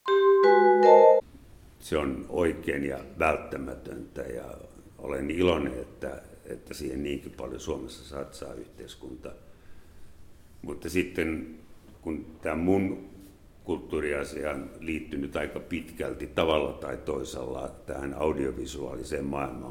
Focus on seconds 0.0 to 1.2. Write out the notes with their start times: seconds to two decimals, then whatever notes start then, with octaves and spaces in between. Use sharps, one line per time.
0.06 G4 C6
0.43 G#3 F#4 B4 G#5
0.83 A#4 C5 D#5 A5